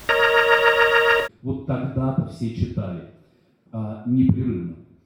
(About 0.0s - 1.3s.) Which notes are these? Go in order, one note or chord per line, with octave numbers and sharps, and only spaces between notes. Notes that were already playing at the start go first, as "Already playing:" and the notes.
A#4 C#5 D#5 A#5